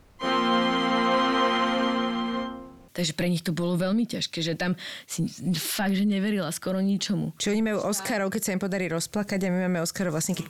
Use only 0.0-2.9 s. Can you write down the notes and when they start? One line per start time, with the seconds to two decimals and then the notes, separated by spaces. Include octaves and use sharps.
0.22 F3 A#3 C4 C6